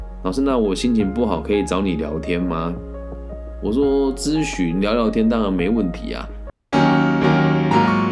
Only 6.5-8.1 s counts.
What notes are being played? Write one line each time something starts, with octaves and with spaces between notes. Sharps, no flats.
D#2 D#3 F#3 A#3 C#4
D#2 D#3 F#3 A#3 C#4
G#2 F#3 A#3 F4 A#5
C#6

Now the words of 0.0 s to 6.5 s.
：“老师，那我心情不好可以找你聊天吗？”我说：“咨询聊聊天当然没问题啊。”